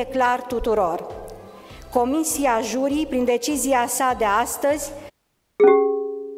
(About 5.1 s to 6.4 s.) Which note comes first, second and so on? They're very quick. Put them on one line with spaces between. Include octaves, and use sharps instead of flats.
G#4 C#4 G4